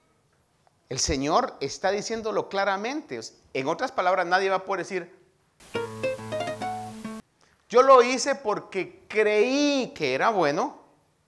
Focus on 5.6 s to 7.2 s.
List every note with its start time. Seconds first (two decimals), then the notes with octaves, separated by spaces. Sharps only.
5.75 A2 A#4
6.03 C5
6.18 A2
6.32 D#5
6.40 F5
6.47 D#5
6.61 A3 F#5
7.04 A3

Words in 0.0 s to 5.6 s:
El Señor está diciéndolo claramente. En otras palabras, nadie va a poder decir,